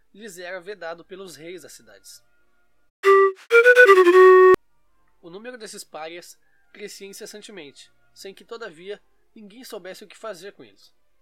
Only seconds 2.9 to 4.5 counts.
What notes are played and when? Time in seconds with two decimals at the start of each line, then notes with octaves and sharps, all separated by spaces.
3.04 G4
3.51 A#4
3.64 B4
3.75 B4
3.87 G4
3.95 F#4
4.04 F4
4.12 F#4